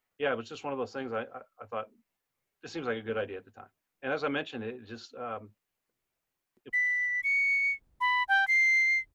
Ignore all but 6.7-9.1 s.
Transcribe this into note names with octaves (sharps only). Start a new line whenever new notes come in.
B6
C#7
B5
G5
C7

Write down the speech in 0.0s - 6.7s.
yeah, it was just one of those things. I, I, I thought this seems like a good idea at the time. And as I mentioned, it just um, it